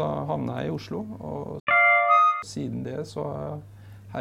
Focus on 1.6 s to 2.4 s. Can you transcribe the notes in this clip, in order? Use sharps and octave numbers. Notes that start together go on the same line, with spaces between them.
D5 F5
D#6